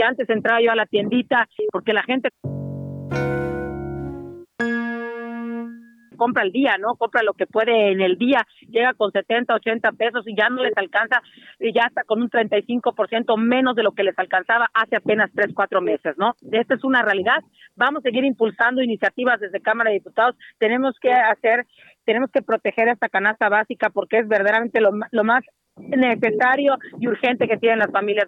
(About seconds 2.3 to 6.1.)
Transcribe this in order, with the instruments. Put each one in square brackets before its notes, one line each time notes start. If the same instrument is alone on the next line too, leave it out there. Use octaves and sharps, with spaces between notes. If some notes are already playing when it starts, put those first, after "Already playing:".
[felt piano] F#1
[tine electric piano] C#2 D#4 F#5 [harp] F4 [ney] B4
[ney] C#4
[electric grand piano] A#3 G#6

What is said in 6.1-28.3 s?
compra el día, ¿no? Compra lo que puede en el día, llega con 70, 80 pesos y ya no les alcanza, y ya está con un 35% menos de lo que les alcanzaba hace apenas 3, 4 meses, ¿no? Esta es una realidad. Vamos a seguir impulsando iniciativas desde Cámara de Diputados. Tenemos que hacer, tenemos que proteger esta canasta básica porque es verdaderamente lo, lo más necesario y urgente que tienen las familias